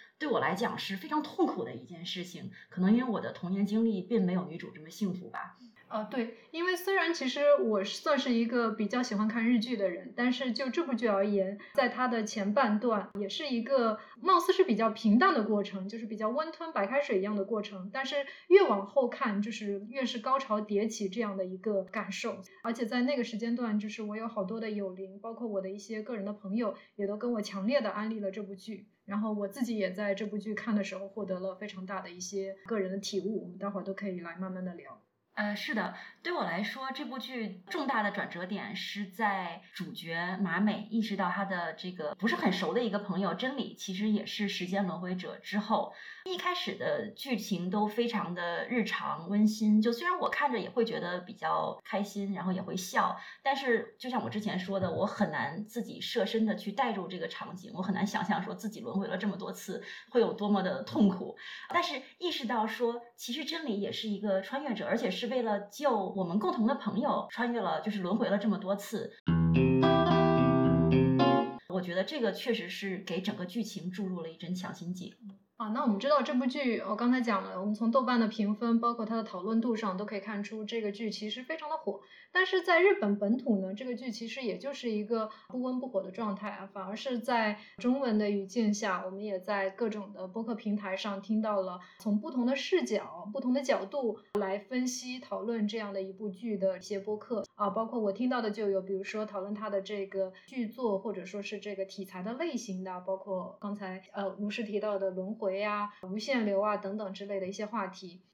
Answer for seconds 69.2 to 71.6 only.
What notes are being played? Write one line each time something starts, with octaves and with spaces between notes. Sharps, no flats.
E2
C3
E2 E4 G4
F4
E2 E4 G4
C3
E2
C3
A#3 C#4 F4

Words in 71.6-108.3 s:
我觉得这个确实是给整个剧情注入了一针强心剂。啊，那我们知道这部剧，我刚才讲了，我们从豆瓣的评分，包括它的讨论度上，都可以看出这个剧其实非常的火。但是在日本本土呢，这个剧其实也就是一个不温不火的状态啊，反而是在中文的语境下，我们也在各种的播客平台上听到了从不同的视角、不同的角度来分析讨论这样的一部剧的一些播客啊，包括我听到的就有，比如说讨论它的这个剧作或者说是这个题材的类型的，包括刚才呃卢氏提到的轮回呀、无限流啊等等之类的一些话题。